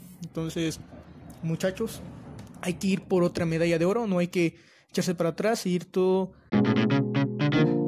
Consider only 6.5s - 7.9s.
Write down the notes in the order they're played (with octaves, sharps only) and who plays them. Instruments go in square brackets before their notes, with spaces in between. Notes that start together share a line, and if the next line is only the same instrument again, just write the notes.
[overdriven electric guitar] G#2 [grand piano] B2 G#3 C#4
[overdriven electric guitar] A2
A2
C#3
C#3
D3
[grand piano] D3 F3 A#3 [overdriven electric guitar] D#3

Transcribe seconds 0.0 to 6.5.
Entonces, muchachos, hay que ir por otra medalla de oro, no hay que echarse para atrás e ir todo